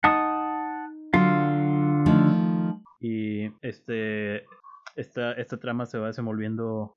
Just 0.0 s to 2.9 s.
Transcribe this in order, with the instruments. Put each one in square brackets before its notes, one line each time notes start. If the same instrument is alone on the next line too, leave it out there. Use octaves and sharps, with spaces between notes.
[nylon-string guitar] D#4 [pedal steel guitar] F#5 A5 D#6
[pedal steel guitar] D3 F4 F5 [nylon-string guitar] F#3
[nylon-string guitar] D#3 F3 A3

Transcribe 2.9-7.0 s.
Y este, esta, esta trama se va desenvolviendo.